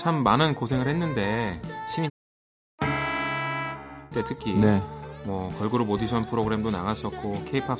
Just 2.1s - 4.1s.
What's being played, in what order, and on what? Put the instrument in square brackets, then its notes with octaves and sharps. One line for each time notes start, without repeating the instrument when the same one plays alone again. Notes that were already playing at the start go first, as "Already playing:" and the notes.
[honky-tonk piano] C#2 D3 C7 [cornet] E4